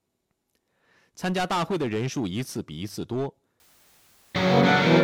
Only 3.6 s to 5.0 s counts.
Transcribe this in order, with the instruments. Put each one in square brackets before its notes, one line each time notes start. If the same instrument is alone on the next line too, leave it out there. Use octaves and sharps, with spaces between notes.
[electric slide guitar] F#3 F#4 G#4
[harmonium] C#3 A#3 B3
[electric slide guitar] F#3 A3 D4 [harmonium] F#5
[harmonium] B2 E3 F#3 [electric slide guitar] A3 A#4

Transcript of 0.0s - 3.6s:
参加大会的人数一次比一次多。